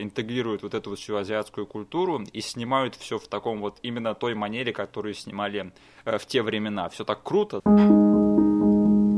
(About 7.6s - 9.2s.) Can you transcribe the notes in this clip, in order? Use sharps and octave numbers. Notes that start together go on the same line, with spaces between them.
G#3
D#4
G#3
D#4
G#3
G#3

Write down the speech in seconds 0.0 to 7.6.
интегрируют вот эту вот всю азиатскую культуру и снимают все в таком вот именно той манере, которую снимали э, в те времена. Все так круто,